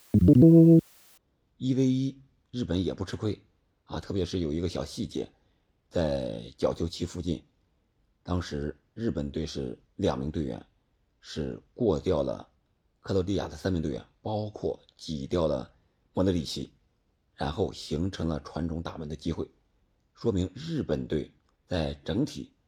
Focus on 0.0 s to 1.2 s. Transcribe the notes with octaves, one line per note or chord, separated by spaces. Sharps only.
G#2
F2
D3
B2
E3